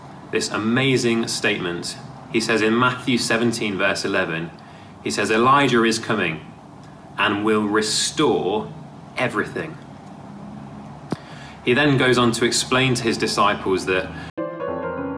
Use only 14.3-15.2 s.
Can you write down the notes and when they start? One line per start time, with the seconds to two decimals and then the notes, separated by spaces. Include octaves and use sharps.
14.38 E3 C5 D5
14.60 B4 C#5
14.68 F2
14.82 A#4 C5
14.97 C#3 B4